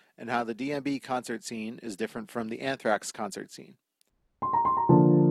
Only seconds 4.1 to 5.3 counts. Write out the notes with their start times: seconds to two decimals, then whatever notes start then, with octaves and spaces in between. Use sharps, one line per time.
4.42 C6
4.53 A#5
4.65 C6
4.77 A#5
4.89 D3 F3 A#3 A5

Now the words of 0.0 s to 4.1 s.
and how the DMB concert scene is different from the Anthrax concert scene.